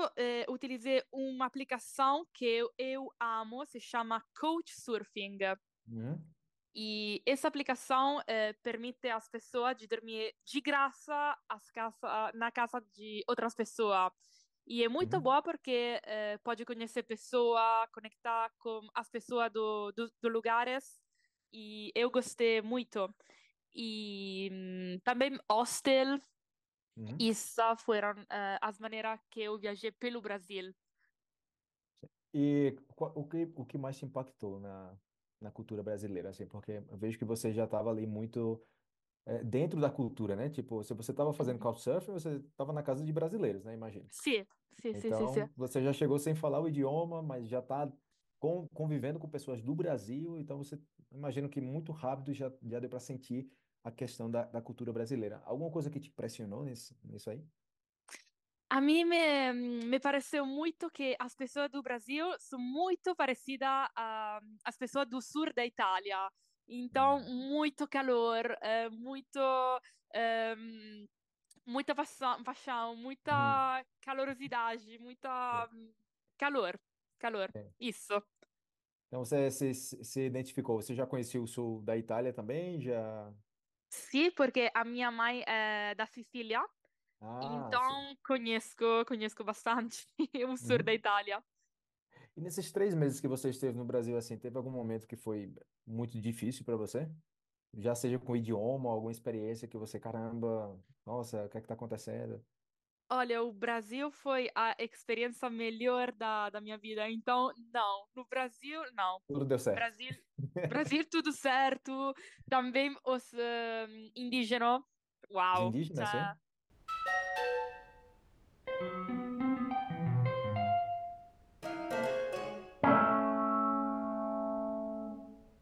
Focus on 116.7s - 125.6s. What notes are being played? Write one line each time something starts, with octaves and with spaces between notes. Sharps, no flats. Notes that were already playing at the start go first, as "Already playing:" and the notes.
E6
C#5 F#5 A#6
B4 A5 G6
C5
F#3
B3
C4
B3
G5
E3
B2
C5
G#2
F5
F#3 D#4 E4 F5
A3 A#3 C5
F#4 G#4
G#3 F#4 C#5
A3 C#4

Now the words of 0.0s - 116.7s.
eh, utilizei uma aplicação que eu, eu amo, se chama Couchsurfing. Uhum. E essa aplicação eh, permite às pessoas de dormir de graça casa, na casa de outras pessoas. E é muito Uhum. boa porque eh, pode conhecer pessoas, conectar com as pessoas do, do, do lugares. E eu gostei muito. E hum, também hostel. Uhum. Essas foram eh, as maneiras que eu viajei pelo Brasil. E o que, o que mais te impactou na, na cultura brasileira, assim? Porque eu vejo que você já estava ali muito é, dentro da cultura, né? Tipo, se você estava fazendo Uhum. couchsurfing, você estava na casa de brasileiros, né? Imagino. Sim, sim, sim, sim, sim. Então, você já chegou sem falar o idioma, mas já está convivendo com pessoas do Brasil, então você, imagino que muito rápido já, já deu para sentir a questão da, da cultura brasileira. Alguma coisa que te impressionou nisso, nisso aí? A mim me, me pareceu muito que as pessoas do Brasil são muito parecidas às pessoas do sul da Itália. Então, muito calor, eh, muito, ehm, muita paixão, paixão, hum, muita calorosidade, é, muita hum, calor, calor. é. Isso. Então você se, se identificou, você já conhecia o sul da Itália também? Já... Sim, porque a minha mãe é da Sicília, Ah, sim. então conheço, conheço bastante o sul da Uhum. Itália. E nesses três meses que você esteve no Brasil, assim, teve algum momento que foi muito difícil para você? Já seja com o idioma, alguma experiência que você, caramba, nossa, o que é que tá acontecendo? Olha, o Brasil foi a experiência melhor da, da minha vida. Então, não. No Brasil, não. Tudo deu certo. Brasil, Brasil tudo certo. Também os eh, indígenas. Os Uau. indígenas, sim? Já,